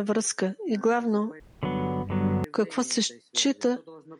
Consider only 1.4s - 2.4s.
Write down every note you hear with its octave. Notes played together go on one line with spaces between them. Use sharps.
G2 D3 F#3 B3
G2 D3 F#3 B3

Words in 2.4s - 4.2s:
какво се счита